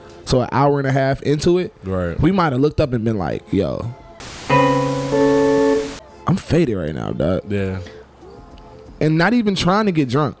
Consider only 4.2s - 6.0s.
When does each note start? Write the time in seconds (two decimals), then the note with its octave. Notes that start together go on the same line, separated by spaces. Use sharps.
4.50 C#3 C4 B4
5.12 C#4 A4